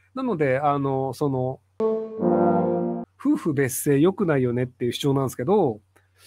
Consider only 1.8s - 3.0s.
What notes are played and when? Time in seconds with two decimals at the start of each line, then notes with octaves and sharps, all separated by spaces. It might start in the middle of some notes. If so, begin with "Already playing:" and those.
Already playing: A3
2.18 G2 F3 A#3